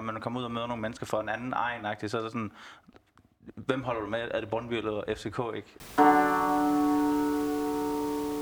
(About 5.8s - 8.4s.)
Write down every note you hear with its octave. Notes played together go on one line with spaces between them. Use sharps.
D3 F#3 D4